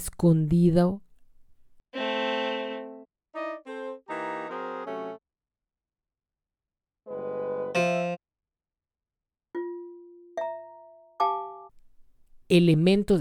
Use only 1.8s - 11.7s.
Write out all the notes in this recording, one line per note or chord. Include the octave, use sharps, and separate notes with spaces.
A3 C4
D#4 E4 D5 D#5
C4 A4 C5
E3 A#3 D#4 G4 A#5
F#3 C4 G#4 A#4 C5
C3 F#3 A3 C#4
G1 G#3 B4
F3 E5
F4
E5 A#5
G4 F5 G#5 A5 D6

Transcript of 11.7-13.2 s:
elementos,